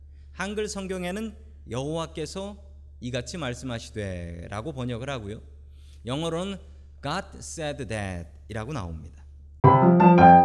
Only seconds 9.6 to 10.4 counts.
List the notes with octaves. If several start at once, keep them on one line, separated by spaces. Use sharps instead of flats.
C3 B5
F3
F3 A5
F2 G5